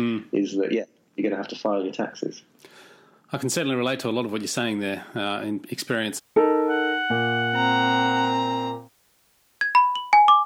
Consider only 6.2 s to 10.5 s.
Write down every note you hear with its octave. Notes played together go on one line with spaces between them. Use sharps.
D#4 A4 A#4
F#5
A#2
C4 A#5
G#6
B5
F#7
G#5
D6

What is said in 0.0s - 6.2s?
is that, yeah, you're going to have to file your taxes. I can certainly relate to a lot of what you're saying there uh, in experience,